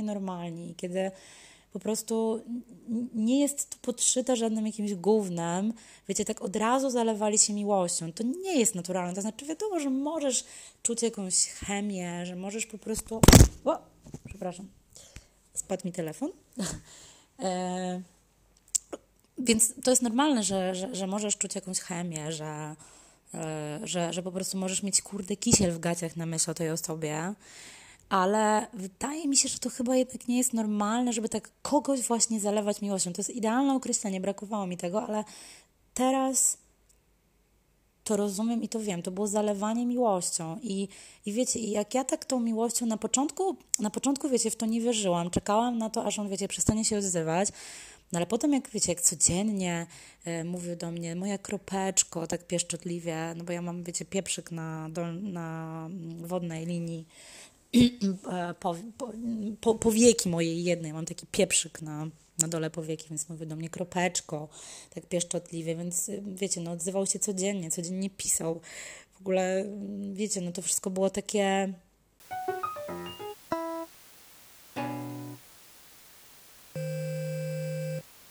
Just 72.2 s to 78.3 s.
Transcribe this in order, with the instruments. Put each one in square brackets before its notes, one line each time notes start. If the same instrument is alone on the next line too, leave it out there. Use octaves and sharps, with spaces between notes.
[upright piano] F#5
F#4
D#6
D5
F2
F7
G#4
[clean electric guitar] E4
[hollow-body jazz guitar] B2 D4 C#5 G#5
[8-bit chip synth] D#3 C5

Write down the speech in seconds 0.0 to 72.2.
normalni, kiedy po prostu nie jest to podszyte żadnym jakimś gównem, wiecie, tak od razu zalewali się miłością. To nie jest naturalne. To znaczy, wiadomo, że możesz czuć jakąś chemię, że możesz po prostu. O, przepraszam, spadł mi telefon. e, więc to jest normalne, że, że, że możesz czuć jakąś chemię, że że, że po prostu możesz mieć kurde kisiel w gaciach na myśl o tej osobie, ale wydaje mi się, że to chyba jednak nie jest normalne, żeby tak kogoś właśnie zalewać miłością. To jest idealne określenie, brakowało mi tego, ale teraz to rozumiem i to wiem. To było zalewanie miłością. I, i wiecie, jak ja tak tą miłością na początku, na początku, wiecie, w to nie wierzyłam. Czekałam na to, aż on, wiecie, przestanie się odzywać. No ale potem, jak wiecie, jak codziennie e, mówił do mnie, moja kropeczko, tak pieszczotliwie, no bo ja mam, wiecie, pieprzyk na, dol, na wodnej linii e, po, po, powieki mojej jednej, mam taki pieprzyk na, na dole powieki, więc mówił do mnie kropeczko, tak pieszczotliwie, więc e, wiecie, no odzywał się codziennie, codziennie pisał. W ogóle, wiecie, no to wszystko było takie...